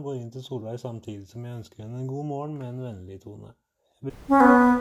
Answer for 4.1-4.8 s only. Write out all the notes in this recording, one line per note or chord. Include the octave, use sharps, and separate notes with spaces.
C#4
B3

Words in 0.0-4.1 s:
og går inn til Solveig samtidig som jeg ønsker henne en god morgen med en vennlig tone. Jeg